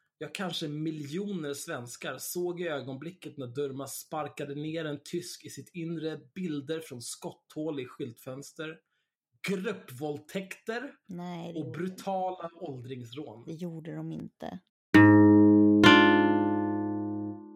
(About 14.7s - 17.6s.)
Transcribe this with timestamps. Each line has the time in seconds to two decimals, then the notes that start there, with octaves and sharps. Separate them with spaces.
14.94 G#2
15.84 D4 F4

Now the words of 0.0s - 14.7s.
ja kanske miljoner svenskar såg i ögonblicket när Durmaz sparkade ner en tysk i sitt inre bilder från skotthål i skyltfönster, gruppvåldtäkter Nej, det och brutala åldringsrån. det gjorde de inte.